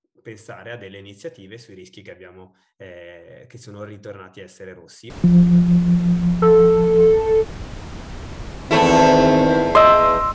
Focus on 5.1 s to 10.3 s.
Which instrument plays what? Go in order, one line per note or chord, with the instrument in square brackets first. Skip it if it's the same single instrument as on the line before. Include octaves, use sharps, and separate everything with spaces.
[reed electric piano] F3
[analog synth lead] A4
[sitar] E2 A3 E4 [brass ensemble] D#3 C4
[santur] D#5 [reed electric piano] C6 E6